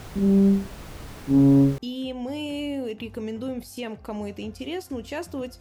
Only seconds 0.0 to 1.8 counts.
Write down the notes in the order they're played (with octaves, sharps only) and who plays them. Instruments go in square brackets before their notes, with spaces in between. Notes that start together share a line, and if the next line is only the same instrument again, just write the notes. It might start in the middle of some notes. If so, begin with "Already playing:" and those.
[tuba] G3
C#3